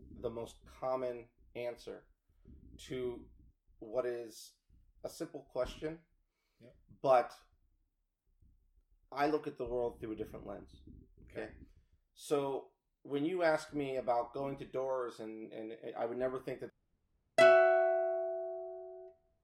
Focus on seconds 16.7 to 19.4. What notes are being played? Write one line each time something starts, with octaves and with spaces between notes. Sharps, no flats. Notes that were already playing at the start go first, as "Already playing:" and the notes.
F#4 E5